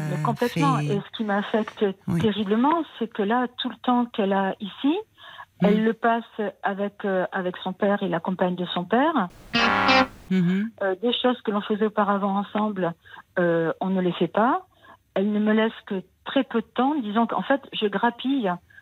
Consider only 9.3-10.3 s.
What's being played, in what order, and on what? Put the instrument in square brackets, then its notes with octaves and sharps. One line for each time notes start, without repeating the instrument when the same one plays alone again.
[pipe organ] G#2 G3 C#4 [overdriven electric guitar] A#3
[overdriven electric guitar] C4